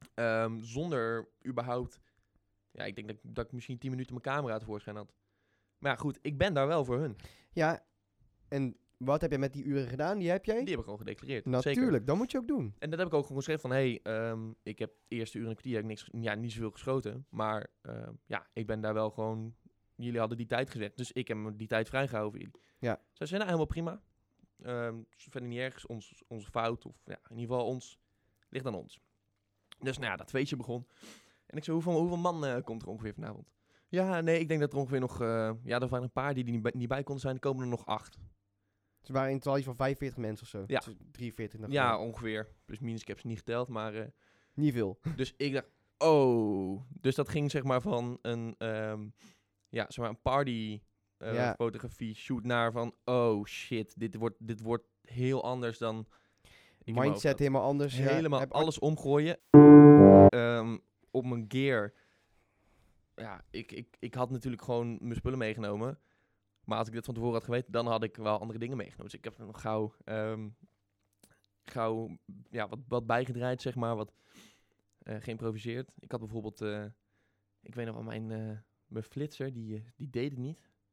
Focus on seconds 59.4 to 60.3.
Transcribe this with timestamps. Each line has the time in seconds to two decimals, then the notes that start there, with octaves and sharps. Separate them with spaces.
59.54 D3
59.98 G2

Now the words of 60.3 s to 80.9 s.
ehm, op mijn gear. Ja, ik, ik, ik had natuurlijk gewoon mijn spullen meegenomen. Maar als ik dit van tevoren had geweten, dan had ik wel andere dingen meegenomen. Dus ik heb er nog gauw, ehm, gauw ja, wat, wat bijgedraaid, zeg maar. Wat eh, geïmproviseerd. Ik had bijvoorbeeld, eh, ik weet nog wel, mijn, eh, mijn flitser, die, die deed het niet.